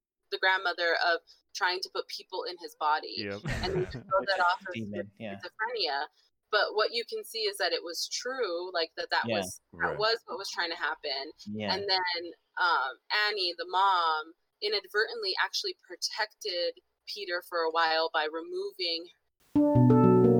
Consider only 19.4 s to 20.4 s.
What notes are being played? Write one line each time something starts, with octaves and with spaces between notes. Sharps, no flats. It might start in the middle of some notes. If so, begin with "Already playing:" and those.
D4
B2
A4
F#3
A#3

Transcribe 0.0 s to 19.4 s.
the grandmother of trying to put people in his body Yep. and we can throw that off as Demon. Yeah. schizophrenia but what you can see is that it was true like that that Yeah. was that Right. was what was trying to happen Yeah. and then um, Annie, the mom, inadvertently actually protected Peter for a while by removing